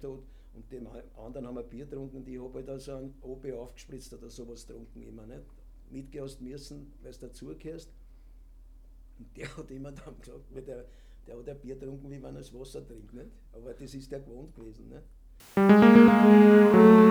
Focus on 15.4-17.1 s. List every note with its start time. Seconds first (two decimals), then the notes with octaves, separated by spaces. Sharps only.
15.57 G3
15.69 G#3
15.82 A#3
15.95 A#3
16.08 A#3
16.22 G#3
16.74 F#3 A3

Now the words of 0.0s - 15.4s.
Und die anderen haben ein Bier getrunken ich habe halt also ein OB aufgespritzt oder sowas getrunken, immer nicht. Mitgehst müssen, weil du dazugehörst. Und der hat immer dann gesagt, weil der, der hat ein Bier getrunken, wie man das Wasser trinkt. Nicht? Aber das ist der gewohnt gewesen. Nicht?